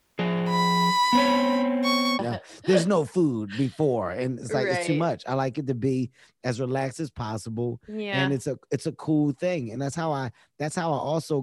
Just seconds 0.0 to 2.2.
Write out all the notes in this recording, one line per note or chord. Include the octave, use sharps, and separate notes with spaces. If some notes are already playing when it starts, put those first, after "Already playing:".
F3 G#4
B5
B3 C4 C#5
C#6